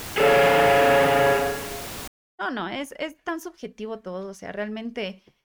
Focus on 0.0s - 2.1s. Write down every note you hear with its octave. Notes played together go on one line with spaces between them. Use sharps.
G#4 A4 C#5 F5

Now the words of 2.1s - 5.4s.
no, no, es, es tan subjetivo todo, o sea, realmente